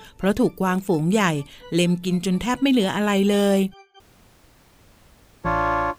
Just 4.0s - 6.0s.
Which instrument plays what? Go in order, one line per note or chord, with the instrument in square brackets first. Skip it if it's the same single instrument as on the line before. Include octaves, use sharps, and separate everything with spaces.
[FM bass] A1 [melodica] D4 F4 C#5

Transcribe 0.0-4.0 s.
เพราะถูกกวางฝูงใหญ่เล็มกินจนแทบไม่เหลืออะไรเลย